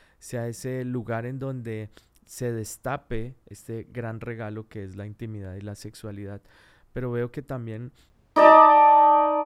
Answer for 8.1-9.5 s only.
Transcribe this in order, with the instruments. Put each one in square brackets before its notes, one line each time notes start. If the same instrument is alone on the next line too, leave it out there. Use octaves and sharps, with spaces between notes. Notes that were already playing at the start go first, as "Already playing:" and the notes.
[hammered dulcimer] D#4 D5 A5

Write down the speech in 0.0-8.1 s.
sea ese lugar en donde se destape este gran regalo que es la intimidad y la sexualidad. Pero veo que también